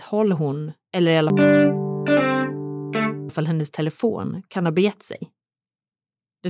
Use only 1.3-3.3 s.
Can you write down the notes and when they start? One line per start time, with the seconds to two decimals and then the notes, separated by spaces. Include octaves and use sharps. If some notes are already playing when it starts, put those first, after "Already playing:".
Already playing: D3 G3
1.39 D4
2.08 D4
2.17 C4
2.95 A3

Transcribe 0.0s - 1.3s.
håll hon, eller i alla